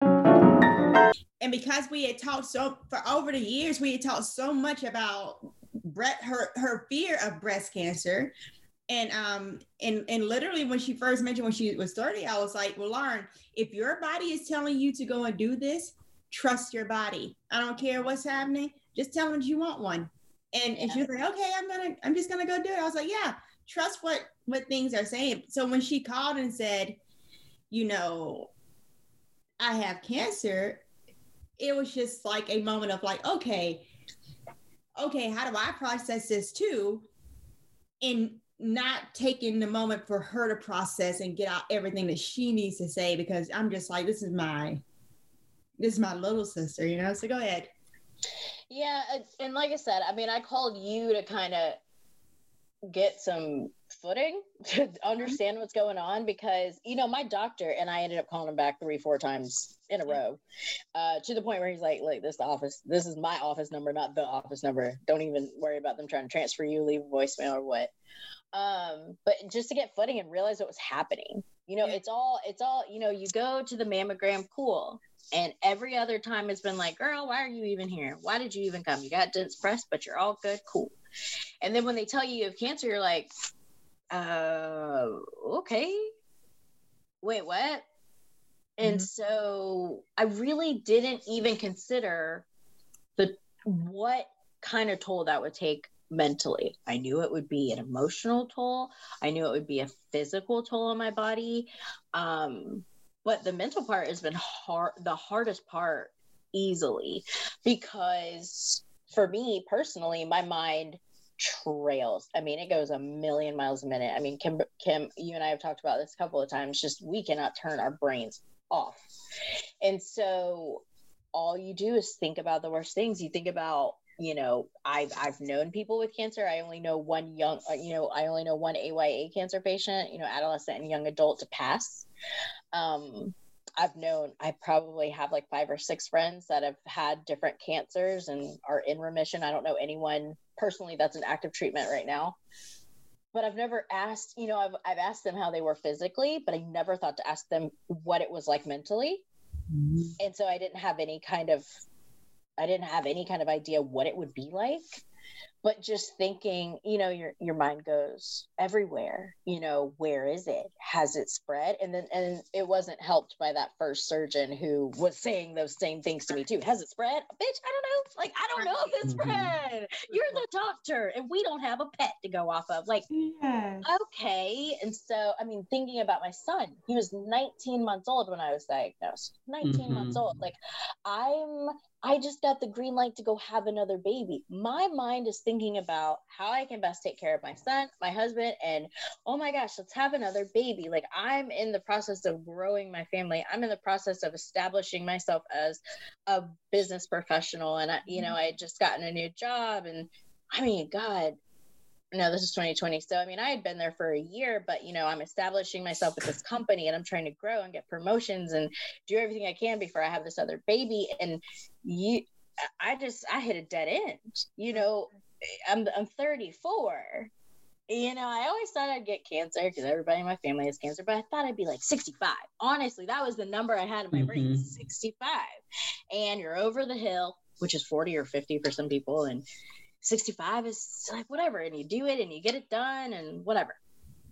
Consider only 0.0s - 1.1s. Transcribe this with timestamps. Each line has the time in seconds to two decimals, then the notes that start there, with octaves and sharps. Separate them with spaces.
0.01 F#3 C#4
0.24 E3 A3 C#4 D4 F4 F#4
0.41 F2 G#2 B2 F#3 G#3
0.62 A#5 A6 A#6
0.78 F3 D4
0.93 A4 E5 F#5 A#5 C6 G6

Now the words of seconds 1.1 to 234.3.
and because we had talked so for over the years, we had talked so much about Brett her her fear of breast cancer. And um and and literally when she first mentioned when she was 30, I was like, well, Lauren, if your body is telling you to go and do this, trust your body. I don't care what's happening, just tell them you want one. And, and she was like, okay, I'm gonna, I'm just gonna go do it. I was like, yeah, trust what what things are saying. So when she called and said, you know, I have cancer, it was just like a moment of like, okay, okay, how do I process this too? And not taking the moment for her to process and get out everything that she needs to say because I'm just like, this is my this is my little sister, you know. So go ahead. Yeah, and like I said, I mean, I called you to kind of get some footing to understand what's going on because you know my doctor and I ended up calling him back three four times in a row uh, to the point where he's like like this office this is my office number not the office number. Don't even worry about them trying to transfer you leave a voicemail or what. Um, but just to get footing and realize what was happening. You know yeah. it's all it's all you know you go to the mammogram cool and every other time it's been like girl why are you even here? Why did you even come? You got dense breast but you're all good cool. And then when they tell you you have cancer you're like uh okay wait what and mm-hmm. so i really didn't even consider the what kind of toll that would take mentally. I knew it would be an emotional toll. I knew it would be a physical toll on my body. Um, but the mental part has been hard, the hardest part easily because for me personally, my mind trails. I mean, it goes a million miles a minute. I mean, Kim, Kim, you and I have talked about this a couple of times. Just we cannot turn our brains off, and so all you do is think about the worst things. You think about you know i've i've known people with cancer i only know one young uh, you know i only know one aya cancer patient you know adolescent and young adult to pass um i've known i probably have like five or six friends that have had different cancers and are in remission i don't know anyone personally that's an active treatment right now. But i've never asked you know i've, I've asked them how they were physically but i never thought to ask them what it was like mentally. Mm-hmm. and so i didn't have any kind of I didn't have any kind of idea what it would be like but just thinking you know your your mind goes everywhere you know where is it? Has it spread? And then and it wasn't helped by that first surgeon who was saying those same things to me too. Has it spread? Bitch i don't know. Like i don't know if it's mm-hmm. spread. You're the doctor and we don't have a pet to go off of. Like yes. okay. And so i mean thinking about my son he was 19 months old when i was diagnosed. 19 mm-hmm. months old. Like i'm I just got the green light to go have another baby. My mind is thinking about how I can best take care of my son, my husband, and oh my gosh, let's have another baby. Like I'm in the process of growing my family. I'm in the process of establishing myself as a business professional. And I, you know, mm-hmm. I had just gotten a new job and I mean, God, no, this is 2020. So, I mean, I had been there for a year, but you know, I'm establishing myself with this company and I'm trying to grow and get promotions and do everything I can before I have this other baby. And you, I just, I hit a dead end. You know, I'm, I'm 34. You know, I always thought I'd get cancer because everybody in my family has cancer, but I thought I'd be like 65. Honestly, that was the number I had in my mm-hmm. brain 65. And you're over the hill, which is 40 or 50 for some people. And 65 is like whatever, and you do it and you get it done and whatever.